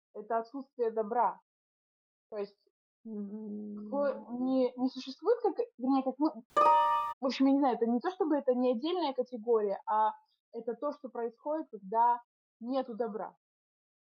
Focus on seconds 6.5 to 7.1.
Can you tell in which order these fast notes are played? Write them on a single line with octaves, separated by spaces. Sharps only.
D5 D#6 A#5